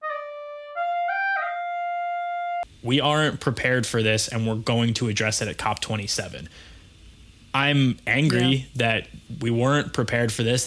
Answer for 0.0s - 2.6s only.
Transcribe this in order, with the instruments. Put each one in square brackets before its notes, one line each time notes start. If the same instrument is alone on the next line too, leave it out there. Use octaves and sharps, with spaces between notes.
[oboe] D#5
D5
F5
G5
D#5
F5